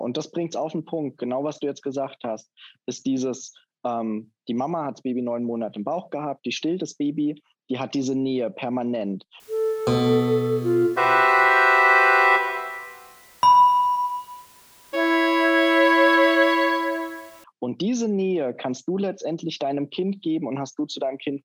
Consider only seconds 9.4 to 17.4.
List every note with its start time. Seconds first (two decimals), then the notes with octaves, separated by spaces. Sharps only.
9.49 A4
9.87 B2
10.63 F4
10.97 F#4 G4 B4 C5 E5
13.43 B5
14.94 E4 C#5